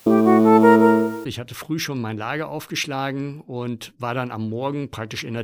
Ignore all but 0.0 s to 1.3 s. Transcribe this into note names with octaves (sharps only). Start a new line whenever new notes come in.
A2 G4
F#4
A4
A#4
A#4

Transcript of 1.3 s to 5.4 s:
Ich hatte früh schon mein Lager aufgeschlagen und war dann am Morgen praktisch in der